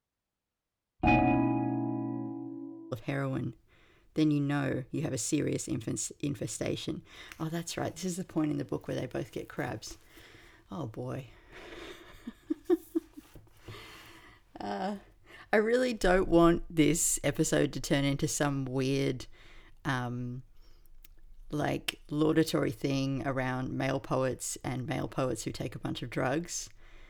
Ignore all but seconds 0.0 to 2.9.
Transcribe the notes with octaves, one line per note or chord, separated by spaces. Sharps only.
B2 A3 C#4 D#4 E4 F#5 G#5 D#7